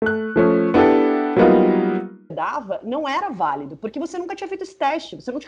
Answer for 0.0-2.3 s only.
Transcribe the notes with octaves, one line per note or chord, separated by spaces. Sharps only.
A3 F#6
F3 A3 C#4
B3 D4 E4 G4 A4
F#3 G3 A#3 B3 D#4 F4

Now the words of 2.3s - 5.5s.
dava não era válido, porque você nunca tinha feito esse teste, você